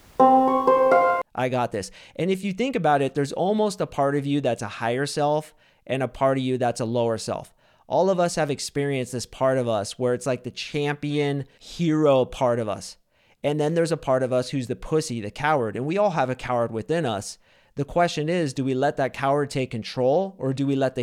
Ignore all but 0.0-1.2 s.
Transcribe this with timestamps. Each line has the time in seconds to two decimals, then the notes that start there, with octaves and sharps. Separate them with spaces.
0.19 C4
0.47 C#6
0.67 C5
0.91 F5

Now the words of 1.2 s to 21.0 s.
I got this. And if you think about it, there's almost a part of you that's a higher self and a part of you that's a lower self all of us have experienced this part of us where it's like the champion hero part of us. And then there's a part of us who's the pussy, the coward. And we all have a coward within us. The question is do we let that coward take control or do we let the